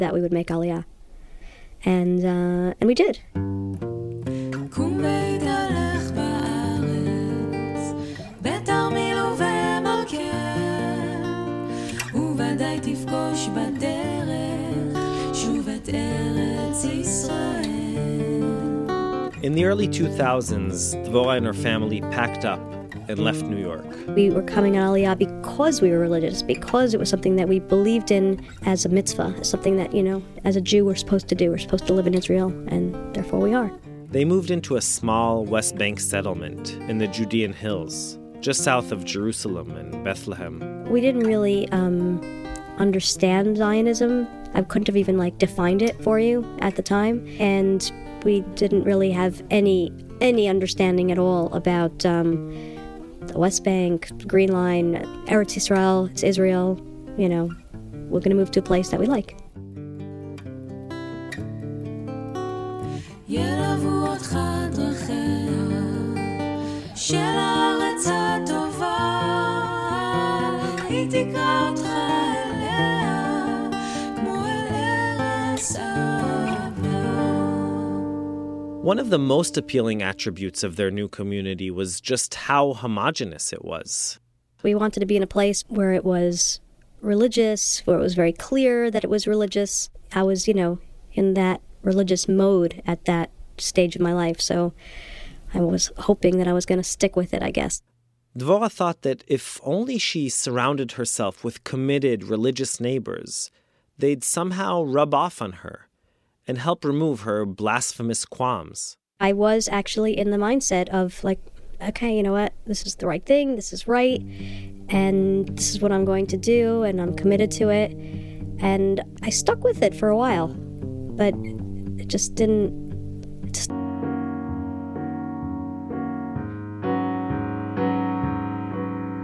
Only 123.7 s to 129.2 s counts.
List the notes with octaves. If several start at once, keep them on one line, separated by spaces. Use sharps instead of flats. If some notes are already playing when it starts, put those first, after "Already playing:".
Already playing: F#2 D#3 A#3 C#4 F#4
D#3 A#3 C#4 F#4
F#2
D#3 A#3 C#4 F#4
F#2
D#3 A#3 C#4 F#4
G#2
F#3 C#4 F#4 B4
G#2
F#3 C#4 F#4 B4
G#2
F#3 C#4 F#4 B4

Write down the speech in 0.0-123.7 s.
that we would make Aliyah. And, uh, and we did. In the early 2000s, Dvora and her family packed up and left New York. We were coming on Aliyah because we were religious, because it was something that we believed in as a mitzvah, something that, you know, as a Jew we're supposed to do. We're supposed to live in Israel, and therefore we are. They moved into a small West Bank settlement in the Judean hills, just south of Jerusalem and Bethlehem. We didn't really um, understand Zionism. I couldn't have even like defined it for you at the time, and we didn't really have any any understanding at all about um, the West Bank, Green Line, Eretz Israel, it's Israel. You know, we're going to move to a place that we like. One of the most appealing attributes of their new community was just how homogenous it was. We wanted to be in a place where it was religious, where it was very clear that it was religious. I was, you know, in that religious mode at that stage of my life, so I was hoping that I was going to stick with it, I guess. Dvora thought that if only she surrounded herself with committed religious neighbors, they'd somehow rub off on her and help remove her blasphemous qualms. I was actually in the mindset of like, okay, you know what? This is the right thing. This is right. And this is what I'm going to do. And I'm committed to it. And I stuck with it for a while. But it just didn't, it just